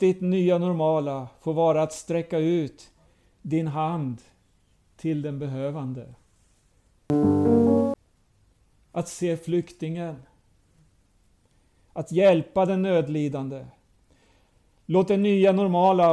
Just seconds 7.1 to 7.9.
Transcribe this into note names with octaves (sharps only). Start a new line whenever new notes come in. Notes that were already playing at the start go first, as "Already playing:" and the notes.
Already playing: D3
G2
A#3
C#4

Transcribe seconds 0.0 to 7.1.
ditt nya normala få vara att sträcka ut din hand till den behövande.